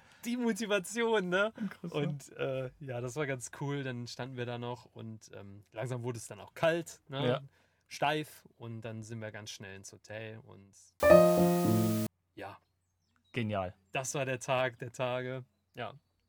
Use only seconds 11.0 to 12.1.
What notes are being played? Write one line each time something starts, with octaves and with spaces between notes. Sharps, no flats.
D5
F3 D#5
F3
A2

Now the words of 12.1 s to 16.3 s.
ja. Genial. Das war der Tag der Tage. Ja.